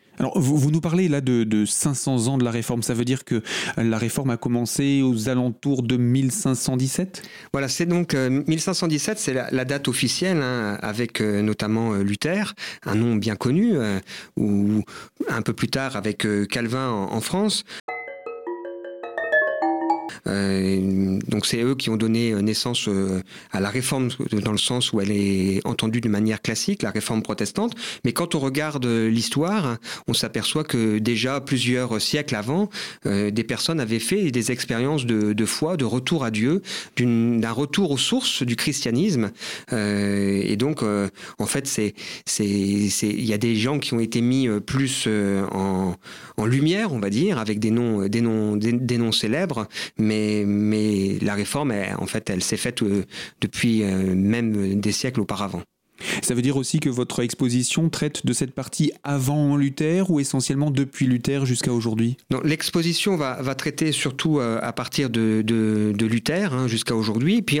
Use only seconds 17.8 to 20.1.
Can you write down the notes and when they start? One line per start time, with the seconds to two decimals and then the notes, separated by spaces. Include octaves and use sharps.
17.88 A#4 F#5
18.08 C#5
18.26 A#4
18.47 F4
18.65 C#5
18.84 C#5
19.03 A#4 F5
19.18 E5
19.24 A#4
19.32 D#5
19.42 G4
19.47 C#5
19.62 E4 G5
19.81 E4
19.90 G#5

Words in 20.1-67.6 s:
donc, c'est eux qui ont donné naissance à la réforme dans le sens où elle est entendue de manière classique, la réforme protestante. Mais quand on regarde l'histoire, on s'aperçoit que déjà plusieurs siècles avant, euh, des personnes avaient fait des expériences de, foi, de retour à Dieu, d'un retour aux sources du christianisme. Euh, et donc, euh, en fait, c'est il y a des gens qui ont été mis euh, plus euh, en, en, lumière, on va dire, avec des noms, des noms, des, noms célèbres. Mais, mais la réforme, en fait, elle s'est faite depuis même des siècles auparavant. Ça veut dire aussi que votre exposition traite de cette partie avant Luther ou essentiellement depuis Luther jusqu'à aujourd'hui? L'exposition va, va, traiter surtout euh, à partir de, de, Luther hein, jusqu'à aujourd'hui, puis